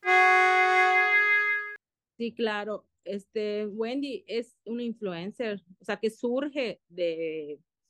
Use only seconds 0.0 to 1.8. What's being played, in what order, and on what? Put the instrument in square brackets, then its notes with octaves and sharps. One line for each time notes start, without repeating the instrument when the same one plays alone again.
[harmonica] F#4 [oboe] G#4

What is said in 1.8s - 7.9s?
Sí, claro este, Wendy es una influencer, o sea, que surge de,